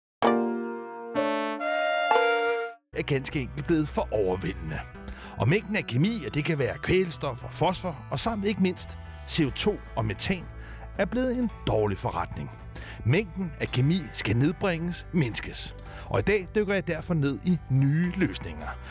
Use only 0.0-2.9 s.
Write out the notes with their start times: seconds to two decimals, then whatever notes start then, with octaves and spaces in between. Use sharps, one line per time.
0.22 D3 G#3 A#3 F4 G4 D5
1.15 A3 D4 C#5
1.61 D#5 F5
2.11 A#4 B4 A5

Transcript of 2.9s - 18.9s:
er ganske enkelt blevet for overvældende. Og mængden af kemi, og det kan være kvælstof og fosfor, og samt ikke mindst CO2 og metan, er blevet en dårlig forretning. Mængden af kemi skal nedbringes, mindskes. Og i dag dykker jeg derfor ned i nye løsninger.